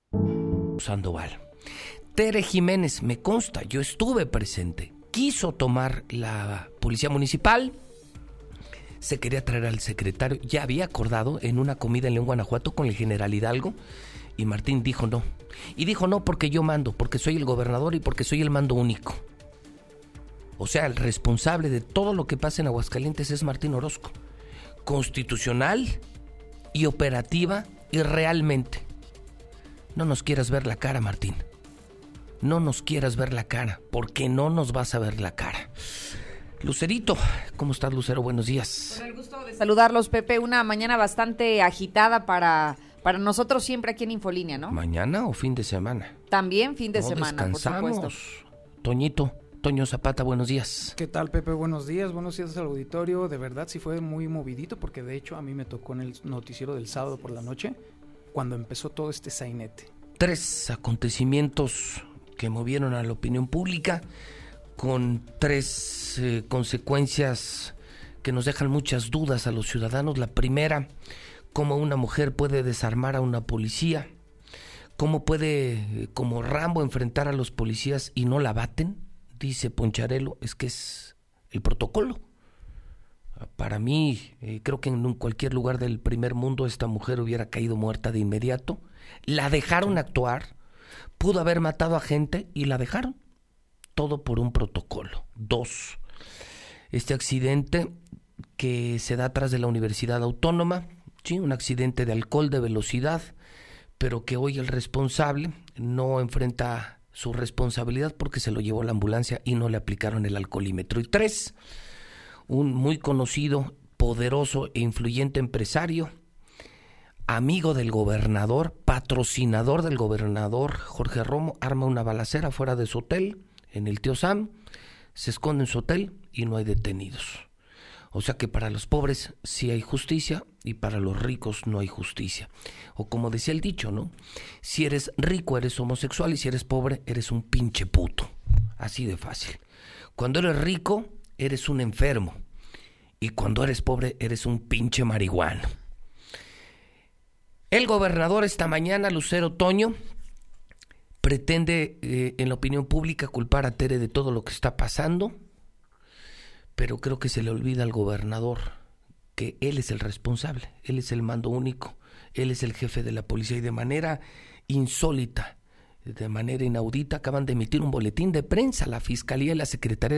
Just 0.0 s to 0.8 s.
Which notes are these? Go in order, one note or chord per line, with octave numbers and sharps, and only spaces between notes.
G2 C#3 E3 A3
F#2